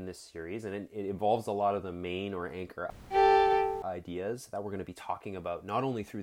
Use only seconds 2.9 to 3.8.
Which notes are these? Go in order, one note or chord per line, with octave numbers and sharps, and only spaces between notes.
G4 A4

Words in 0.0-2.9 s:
this series, and it, it, involves a lot of the main or anchor